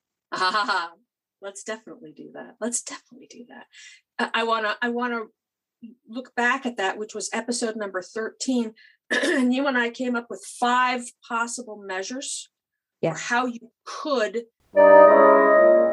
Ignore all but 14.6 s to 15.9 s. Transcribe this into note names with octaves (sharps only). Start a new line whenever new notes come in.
G2 D#4 D5
G#3 C#4 E4 D#5
A#2